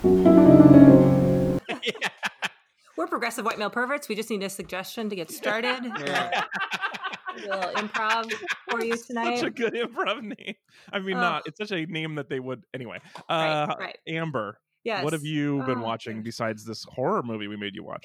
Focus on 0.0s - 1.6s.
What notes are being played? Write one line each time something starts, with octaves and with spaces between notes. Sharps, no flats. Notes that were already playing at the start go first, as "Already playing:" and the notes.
F#2 F#4
F#2 E4
D4
C#3 D#4
D4
C#3
C#4
F#3 C4